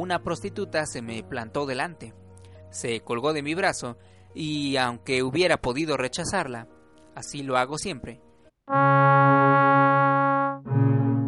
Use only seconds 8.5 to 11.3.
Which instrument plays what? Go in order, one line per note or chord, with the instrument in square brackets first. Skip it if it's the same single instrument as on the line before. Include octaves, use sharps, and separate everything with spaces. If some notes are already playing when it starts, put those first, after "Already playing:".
[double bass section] C#3 [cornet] C#4
[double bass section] A#2 C#3